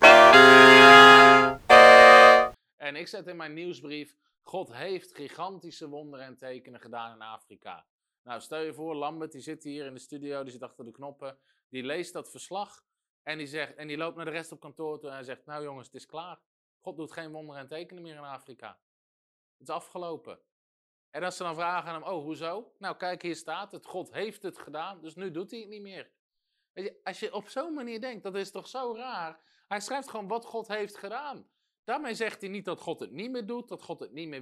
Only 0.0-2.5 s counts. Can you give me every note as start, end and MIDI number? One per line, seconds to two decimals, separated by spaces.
0.02 0.32 39
0.02 0.32 63
0.02 0.32 65
0.02 0.32 67
0.02 0.32 74
0.02 0.32 76
0.32 1.49 48
0.32 1.49 68
0.32 1.49 77
1.70 2.43 58
1.70 2.43 66
1.70 2.43 72
1.70 2.43 74
1.70 2.43 75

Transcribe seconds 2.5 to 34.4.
En ik zet in mijn nieuwsbrief: God heeft gigantische wonderen en tekenen gedaan in Afrika. Nou, stel je voor, Lambert, die zit hier in de studio, die zit achter de knoppen. Die leest dat verslag en die, zegt, en die loopt naar de rest op kantoor toe en hij zegt: Nou jongens, het is klaar. God doet geen wonderen en tekenen meer in Afrika. Het is afgelopen. En als ze dan vragen aan hem: Oh, hoezo? Nou, kijk, hier staat het. God heeft het gedaan, dus nu doet hij het niet meer. Weet je, als je op zo'n manier denkt, dat is toch zo raar? Hij schrijft gewoon wat God heeft gedaan. Daarmee zegt hij niet dat God het niet meer doet, dat God het niet meer